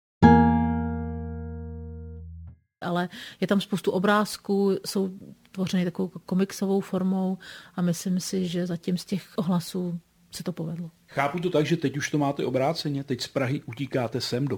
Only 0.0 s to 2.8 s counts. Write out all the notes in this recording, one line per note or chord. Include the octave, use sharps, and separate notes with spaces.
E2 A#3 G#5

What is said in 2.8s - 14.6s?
ale je tam spoustu obrázků, jsou tvořeny takovou komiksovou formou a myslím si, že zatím z těch ohlasů se to povedlo. Chápu to tak, že teď už to máte obráceně, teď z Prahy utíkáte sem do